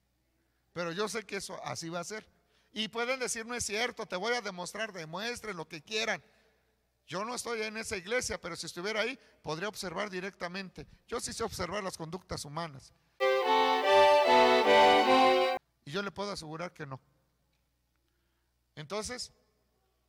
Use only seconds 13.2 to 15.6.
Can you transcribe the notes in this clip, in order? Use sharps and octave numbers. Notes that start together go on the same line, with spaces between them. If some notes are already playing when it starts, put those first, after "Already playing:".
Already playing: G4 C5
C4 F#4 A4
G4 D5 A5
B3 F#4 A4 E5
A3 D4 G4 B4 F#5
C4 F#4 C5 G5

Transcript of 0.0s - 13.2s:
Pero yo sé que eso así va a ser. Y pueden decir, no es cierto, te voy a demostrar, demuestren lo que quieran. Yo no estoy en esa iglesia, pero si estuviera ahí, podría observar directamente. Yo sí sé observar las conductas humanas.